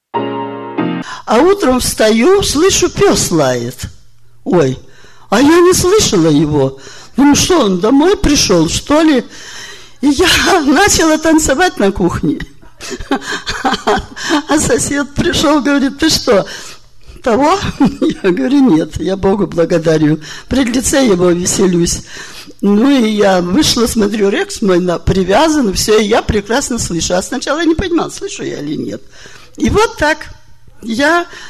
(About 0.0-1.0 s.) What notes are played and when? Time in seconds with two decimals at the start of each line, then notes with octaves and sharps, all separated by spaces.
0.14 A#2 G#3 C#4 A#5
0.78 C3 F3 A#3 D#4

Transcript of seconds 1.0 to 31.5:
А утром встаю, слышу, пес лает. Ой, а я не слышала его. Ну что, он домой пришел, что ли? И я начала танцевать на кухне. А сосед пришел, говорит, ты что, того? Я говорю, нет, я Богу благодарю. Пред лице его веселюсь. Ну и я вышла, смотрю, Рекс мой на, привязан, все, и я прекрасно слышу. А сначала я не понимала, слышу я или нет. И вот так я